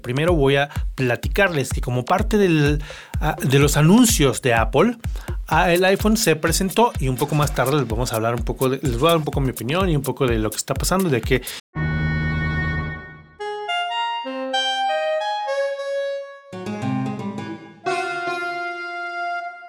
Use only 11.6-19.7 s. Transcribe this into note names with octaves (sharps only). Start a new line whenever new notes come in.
F1 D#2 D#3 F#4
G#4
F5
A#5
C4
G5
D#5
G#5
C#5
C#5
F#3
G#3
C3
G#3
G3
E3
F4 F#4 F5
F4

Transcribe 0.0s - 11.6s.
Primero voy a platicarles que como parte ah, de los anuncios de Apple, ah, el iPhone se presentó y un poco más tarde les vamos a hablar un poco, de, les voy a dar un poco mi opinión y un poco de lo que está pasando y de qué